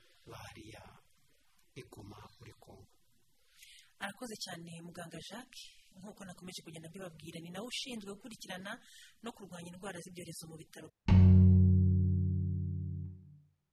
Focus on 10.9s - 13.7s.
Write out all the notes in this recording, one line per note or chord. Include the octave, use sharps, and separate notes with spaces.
F#2 D3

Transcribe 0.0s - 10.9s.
bahariya igoma muri kongo arakoze cyane muganga jacques. Nk'uko nakomeje kugenda mbibabwira ni nawe ushinzwe gukurikirana no kurwanya indwara z'ibyorezo mu bitaro